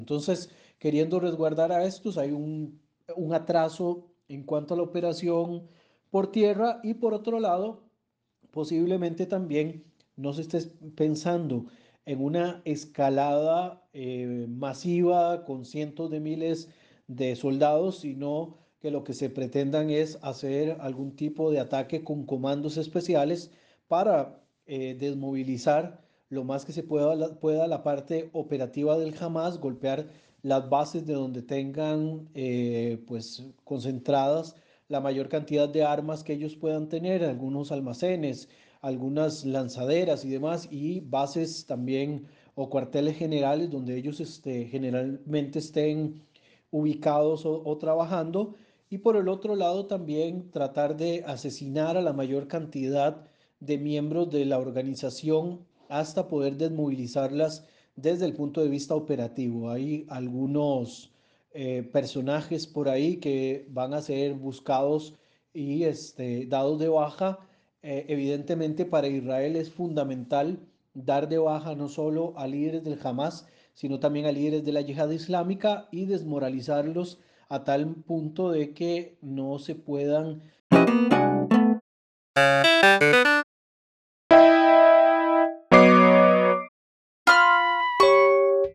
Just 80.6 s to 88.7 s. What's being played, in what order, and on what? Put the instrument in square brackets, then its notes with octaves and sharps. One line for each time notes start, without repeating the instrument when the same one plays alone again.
[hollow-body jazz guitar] F3 C#4 E4 G4 B4 D#5
A#3 B3
C2 G#3 D4 F#4 F#5 G#5
A3 B3
[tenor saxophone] C#3
E4
G3
D3
B3
D4
[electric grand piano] E4 D#5 E5 G5
F#3 B3 C#5 D#5 D6 C7
[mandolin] F4 F6 [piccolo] B5
[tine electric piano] G4 C#5 [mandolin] C#6